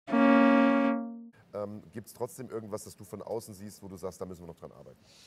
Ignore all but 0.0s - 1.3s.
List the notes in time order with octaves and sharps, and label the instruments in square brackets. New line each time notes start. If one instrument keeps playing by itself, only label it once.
[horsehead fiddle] A#3 C#4